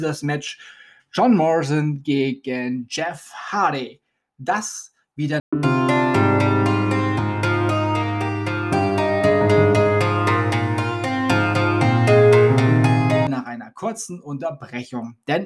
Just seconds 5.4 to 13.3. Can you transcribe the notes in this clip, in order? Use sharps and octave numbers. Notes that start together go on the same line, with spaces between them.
D3
C3 F4
D4
G#2 G3
G3
F4
C4
G#2 F3
F3
D#4
A#3
G4
F3
G2 G4
D#4
G2 G#3
G#2
G#3
G2
G#2 G#3
F3
A#2
A#2
F4
C4
G#2 F3
F3
A#2 C4
G#3
A#2
C3
A#2
D#3
G#4
D#4